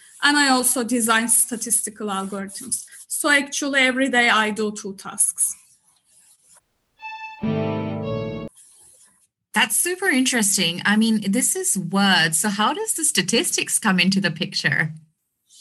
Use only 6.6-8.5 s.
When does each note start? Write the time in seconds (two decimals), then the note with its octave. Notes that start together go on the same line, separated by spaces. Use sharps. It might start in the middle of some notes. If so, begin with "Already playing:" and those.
7.00 A5
7.43 G#2 C3 D#3 G3 A3
8.03 A#1 C#5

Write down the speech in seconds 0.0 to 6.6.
and I also design statistical algorithms. So actually, every day I do two tasks.